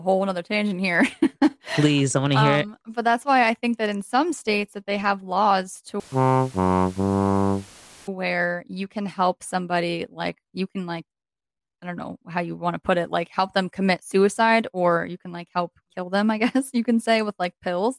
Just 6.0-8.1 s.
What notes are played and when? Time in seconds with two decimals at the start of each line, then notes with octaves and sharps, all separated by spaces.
6.14 C3
6.56 F#2
6.98 G2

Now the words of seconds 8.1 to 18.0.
where you can help somebody like you can like I don't know how you want to put it, like help them commit suicide or you can like help kill them, I guess you can say with like pills.